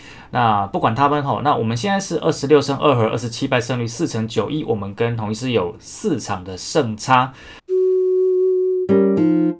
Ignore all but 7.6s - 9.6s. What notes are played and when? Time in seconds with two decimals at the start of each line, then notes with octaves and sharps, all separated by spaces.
7.69 F#4
8.89 G3 C#4 A#4
9.17 F3 D#4